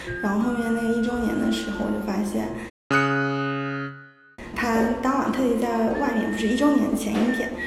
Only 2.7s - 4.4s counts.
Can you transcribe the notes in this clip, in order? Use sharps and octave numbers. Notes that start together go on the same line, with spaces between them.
C#3 D#6 F#6 C#7